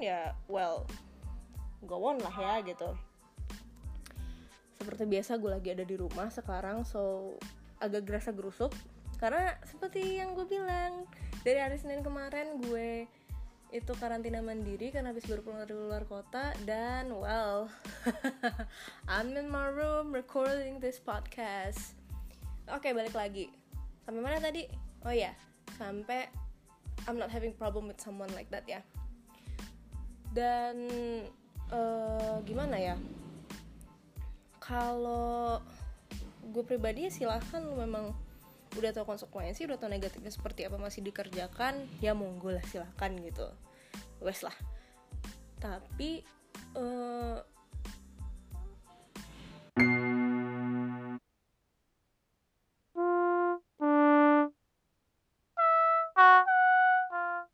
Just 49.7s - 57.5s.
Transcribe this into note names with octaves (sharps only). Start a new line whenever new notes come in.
B2 C7
F4
D4
E5
F#4
F#5
F4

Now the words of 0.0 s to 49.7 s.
ya well go on lah ya gitu. Seperti biasa gue lagi ada di rumah sekarang so agak gerasa gerusuk. Karena seperti yang gue bilang dari hari Senin kemarin gue itu karantina mandiri karena habis baru pulang dari luar kota dan well I'm in my room recording this podcast. Oke okay, balik lagi sampai mana tadi? Oh ya sampai I'm not having problem with someone like that ya. Dan uh, gimana ya? Kalau gue pribadi ya silahkan lu memang udah tau konsekuensi udah tau negatifnya seperti apa masih dikerjakan ya monggo lah silahkan gitu. Wes lah. Tapi uh,